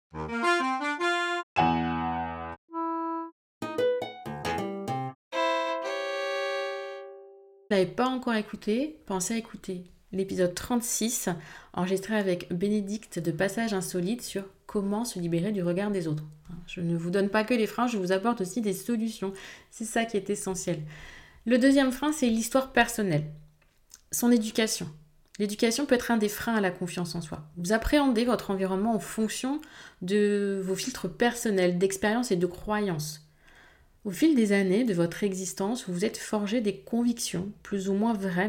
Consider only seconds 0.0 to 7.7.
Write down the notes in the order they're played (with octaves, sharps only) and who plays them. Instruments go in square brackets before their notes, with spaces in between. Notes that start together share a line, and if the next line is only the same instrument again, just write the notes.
[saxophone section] D#2
A#3
F4
C4
D4
F4
[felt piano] E2 F#5 G#5 E7
[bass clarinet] E4
[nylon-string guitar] D#4
B4
F#5
D2
E2
G3
C3
[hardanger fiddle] E4 C5
G4 C#5